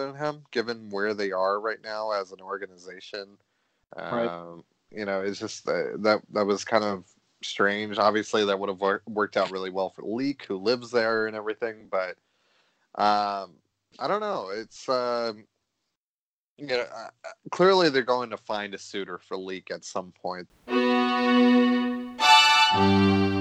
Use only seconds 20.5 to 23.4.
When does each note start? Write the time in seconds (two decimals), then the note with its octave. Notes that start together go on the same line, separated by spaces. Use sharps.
20.69 B3 F#4
22.22 F#5 A5 D6 E6 F#6
22.73 G2 G4